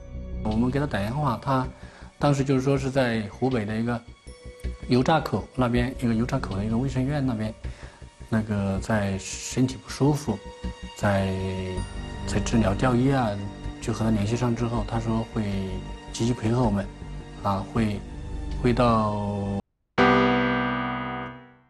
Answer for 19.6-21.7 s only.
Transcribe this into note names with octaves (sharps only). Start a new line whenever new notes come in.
C2 B3 G4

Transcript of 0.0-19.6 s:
我们给他打电话，他当时就是说是在湖北的一个油炸口那边，一个油炸口的一个卫生院那边，那个在身体不舒服，在在治疗吊医啊，就和他联系上之后，他说会积极配合我们，啊，会会到